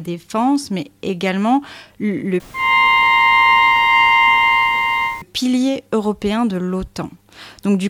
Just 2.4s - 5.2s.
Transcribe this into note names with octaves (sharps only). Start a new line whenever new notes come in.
A#5 C6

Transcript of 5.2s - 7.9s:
pilier européen de l'OTAN. Donc du